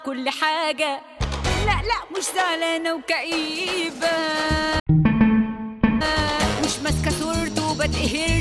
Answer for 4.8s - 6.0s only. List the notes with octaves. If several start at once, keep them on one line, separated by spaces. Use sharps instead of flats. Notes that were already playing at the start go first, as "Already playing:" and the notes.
D#3
A3
A3
A3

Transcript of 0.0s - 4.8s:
كل حاجة. لا لا مش زعلانة وكئيبة.